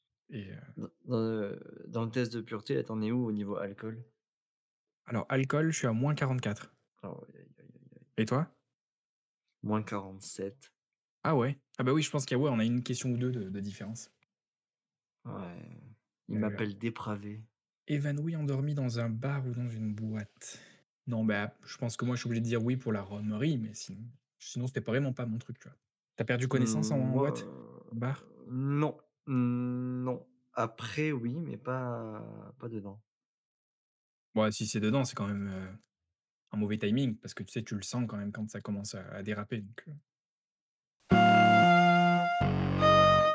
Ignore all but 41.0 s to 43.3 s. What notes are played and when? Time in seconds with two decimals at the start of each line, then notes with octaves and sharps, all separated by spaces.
41.12 A2 F#3 F5
41.62 F3
42.41 F#1
42.79 D#5